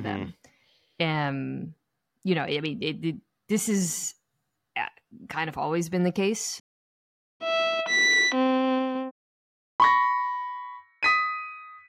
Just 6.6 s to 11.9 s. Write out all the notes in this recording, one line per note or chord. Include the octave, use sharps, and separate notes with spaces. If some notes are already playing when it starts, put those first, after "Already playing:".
E5
B6
C4
B5 C#6 A#6
D#6 B6 D#7